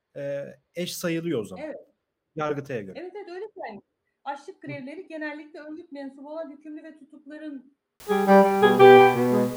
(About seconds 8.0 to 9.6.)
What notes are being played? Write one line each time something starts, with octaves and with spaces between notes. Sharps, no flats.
G3 G#4
G3
G3
B2 G#4
B2 G4
B2
B2
G#3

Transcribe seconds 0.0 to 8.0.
e, eş sayılıyor o zaman. Evet. Yargıtay'a göre. Evet evet öyle yani. Açlık grevleri genellikle örgüt mensubu olan hükümlü ve tutukların